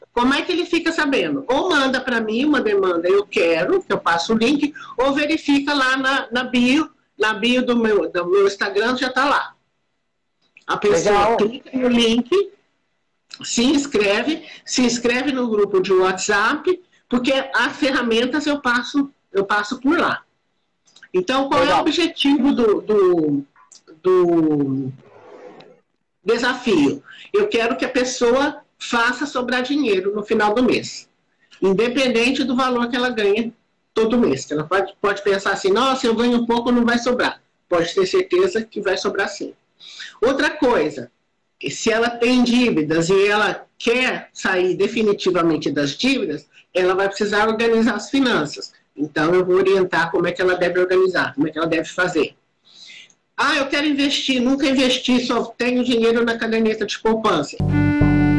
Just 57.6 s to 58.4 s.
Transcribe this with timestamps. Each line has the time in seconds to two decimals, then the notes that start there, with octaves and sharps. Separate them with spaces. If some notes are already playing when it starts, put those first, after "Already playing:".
Already playing: G1 G2 D3 F#3
57.70 D4
58.01 G1 G2 D3 F#3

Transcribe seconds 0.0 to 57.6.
Como é que ele fica sabendo? Ou manda para mim uma demanda, eu quero, que eu passo o link, ou verifica lá na, na bio, na bio do meu, do meu Instagram, já está lá. A pessoa Legal. clica no link, se inscreve, se inscreve no grupo de WhatsApp, porque as ferramentas eu passo, eu passo por lá. Então, qual Legal. é o objetivo do, do, do desafio? Eu quero que a pessoa faça sobrar dinheiro no final do mês, independente do valor que ela ganha todo mês. Ela pode, pode pensar assim: nossa, eu ganho um pouco, não vai sobrar. Pode ter certeza que vai sobrar sim. Outra coisa, que se ela tem dívidas e ela quer sair definitivamente das dívidas, ela vai precisar organizar as finanças. Então, eu vou orientar como é que ela deve organizar, como é que ela deve fazer. Ah, eu quero investir, nunca investi, só tenho dinheiro na caderneta de poupança.